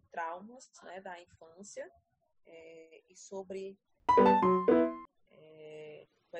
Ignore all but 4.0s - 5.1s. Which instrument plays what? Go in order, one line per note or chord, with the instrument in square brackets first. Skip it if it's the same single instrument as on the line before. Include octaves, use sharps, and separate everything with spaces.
[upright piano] B5
G3 B3
A5
F#3 C6
B3 E4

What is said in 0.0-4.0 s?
traumas né, da infância é, e sobre,